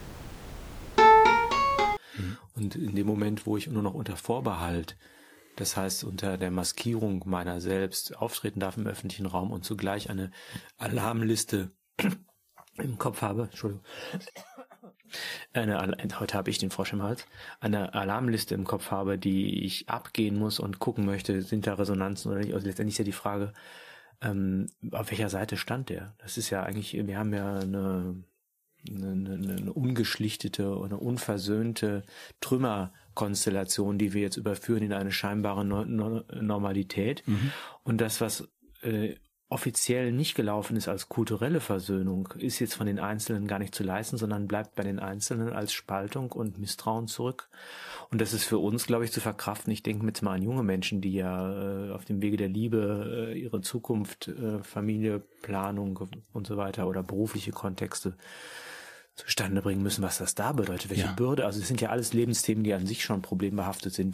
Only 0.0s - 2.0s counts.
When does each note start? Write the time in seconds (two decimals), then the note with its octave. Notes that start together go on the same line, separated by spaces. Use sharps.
0.98 A4
1.25 A#4
1.51 C#5
1.78 G#4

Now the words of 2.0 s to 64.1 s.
Mhm. Und in dem Moment, wo ich nur noch unter Vorbehalt, das heißt unter der Maskierung meiner selbst auftreten darf im öffentlichen Raum und zugleich eine Alarmliste im Kopf habe, Entschuldigung, eine, heute habe ich den Frosch im Hals, eine Alarmliste im Kopf habe, die ich abgehen muss und gucken möchte, sind da Resonanzen oder nicht. Also letztendlich ist ja die Frage, ähm, auf welcher Seite stand der? Das ist ja eigentlich, wir haben ja eine, eine, eine, eine ungeschlichtete oder unversöhnte Trümmerkonstellation, die wir jetzt überführen in eine scheinbare no no Normalität. Mhm. Und das, was äh, offiziell nicht gelaufen ist als kulturelle Versöhnung, ist jetzt von den Einzelnen gar nicht zu leisten, sondern bleibt bei den Einzelnen als Spaltung und Misstrauen zurück. Und das ist für uns, glaube ich, zu verkraften. Ich denke mit mal an junge Menschen, die ja äh, auf dem Wege der Liebe äh, ihre Zukunft, äh, Familie, Planung und so weiter oder berufliche Kontexte zustande bringen müssen, was das da bedeutet, welche ja. Bürde. Also es sind ja alles Lebensthemen, die an sich schon problembehaftet sind.